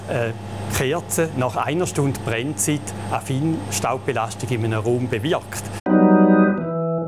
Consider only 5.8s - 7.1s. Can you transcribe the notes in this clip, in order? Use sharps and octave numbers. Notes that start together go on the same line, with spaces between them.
F#3 G3 B3 D#4
E3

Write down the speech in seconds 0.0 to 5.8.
eine Kerze nach einer Stunde Brennzeit eine Feinstaubbelastung in einem Raum bewirkt.